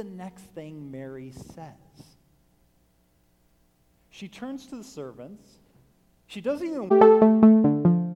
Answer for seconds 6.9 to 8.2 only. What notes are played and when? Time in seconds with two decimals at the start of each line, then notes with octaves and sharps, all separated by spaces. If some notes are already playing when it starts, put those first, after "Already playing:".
Already playing: A3 G4
7.01 A3 A4
7.22 A3
7.43 A3
7.64 D3
7.85 F3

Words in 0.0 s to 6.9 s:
next thing Mary says? She turns to the servants. She doesn't even